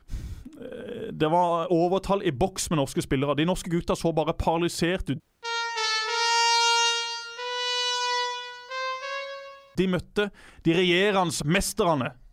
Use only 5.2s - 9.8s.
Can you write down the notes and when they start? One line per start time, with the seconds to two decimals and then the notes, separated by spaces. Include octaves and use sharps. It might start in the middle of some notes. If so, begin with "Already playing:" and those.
5.44 A#4
5.76 A4
6.09 A#4
7.39 B4
8.70 C5
9.02 C#5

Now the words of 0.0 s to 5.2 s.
Eh, Det var overtall i boks med norske spillere. De norske gutta så bare paralysert ut.